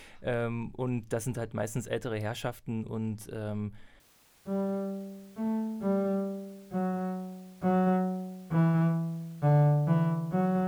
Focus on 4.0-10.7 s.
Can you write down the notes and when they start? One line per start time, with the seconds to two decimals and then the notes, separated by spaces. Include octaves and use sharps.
4.47 G3
5.37 A3
5.82 G3
6.72 F#3
7.62 F#3
8.52 E3
9.42 D3
9.87 E3
10.32 F#3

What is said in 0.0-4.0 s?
Ähm, und das sind halt meistens ältere Herrschaften und ähm,